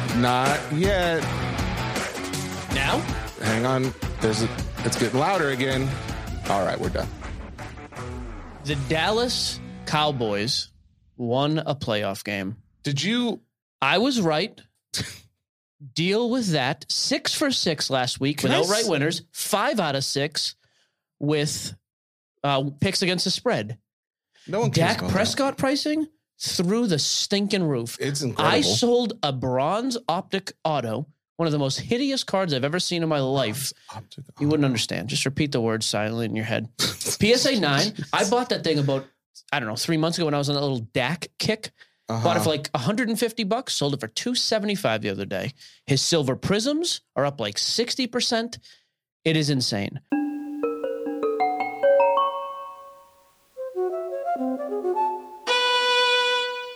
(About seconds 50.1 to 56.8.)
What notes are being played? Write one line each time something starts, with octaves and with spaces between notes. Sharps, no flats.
D4
A#4
C5
D4
A4
F#5
G5
C#5
A#5
C#6
C5
F#4
E5
C#5
F5
C4
D5
G#4
F#4
A5
B4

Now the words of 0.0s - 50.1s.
Not yet. Now? Hang on. There's a, it's getting louder again. All right, we're done. The Dallas Cowboys won a playoff game. Did you? I was right. Deal with that. Six for six last week Can with I outright s- winners. Five out of six with uh, picks against the spread. No one cares Dak about that. Prescott pricing through the stinking roof. It's incredible. I sold a bronze optic auto, one of the most hideous cards I've ever seen in my life. Optic- You wouldn't understand. Just repeat the words silently in your head. PSA 9, I bought that thing about, I don't know, three months ago when I was on that little Dak kick. Uh-huh. Bought it for like 150 bucks, sold it for 275 the other day. His silver Prizms are up like 60%. It is insane.